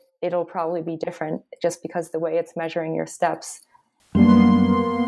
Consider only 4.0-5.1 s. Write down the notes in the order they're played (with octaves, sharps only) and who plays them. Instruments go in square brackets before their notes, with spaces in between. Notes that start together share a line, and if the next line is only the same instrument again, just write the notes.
[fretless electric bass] F#2 G3 D4 [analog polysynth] A#3 B3 C6